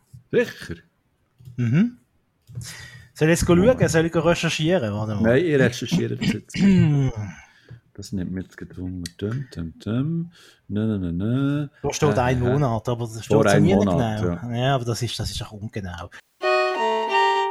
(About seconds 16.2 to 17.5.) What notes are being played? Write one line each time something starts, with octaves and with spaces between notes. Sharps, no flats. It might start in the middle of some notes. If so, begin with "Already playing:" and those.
F#4 D#5
A3 A#5
G4 A#5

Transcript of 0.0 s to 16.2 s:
Sicher? Mhm. Soll ich jetzt schauen? Soll ich recherchieren? Warte mal. Nein, ihr recherchiert das jetzt. Das nimmt mir jetzt gerade Wunder. Dum, dum, dum. Nö, nö, nö. Da steht Äh, ein. Monat, aber das steht nie Monat, genau. Ja. aber das ist, das ist auch ungenau.